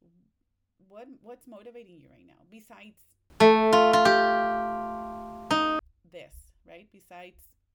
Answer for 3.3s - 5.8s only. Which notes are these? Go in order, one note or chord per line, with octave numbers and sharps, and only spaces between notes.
A3
F4
F4
G4
D#4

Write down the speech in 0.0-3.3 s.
what what's motivating you right now besides